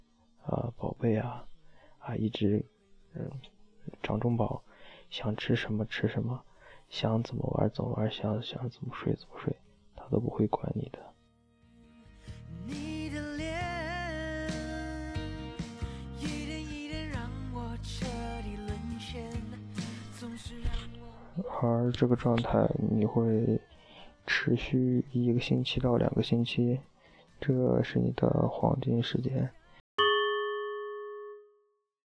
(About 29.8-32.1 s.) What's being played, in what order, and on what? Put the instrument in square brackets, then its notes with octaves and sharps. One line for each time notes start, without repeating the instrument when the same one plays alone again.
[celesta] G#4 C#6 D#6 A6 F#7 G7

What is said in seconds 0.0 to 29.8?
啊宝贝啊啊一直嗯掌中宝，想吃什么吃什么。想怎么玩怎么玩，想想怎么睡怎么睡，他都不会管你的。你的脸，一点一点让我彻底沦陷，总是让我。而这个状态你会持续一个星期到两个星期，这是你的黄金时间。